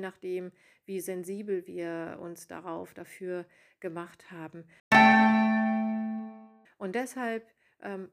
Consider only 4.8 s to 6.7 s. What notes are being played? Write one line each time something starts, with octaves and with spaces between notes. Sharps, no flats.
A3 G5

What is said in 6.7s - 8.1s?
Und deshalb ähm,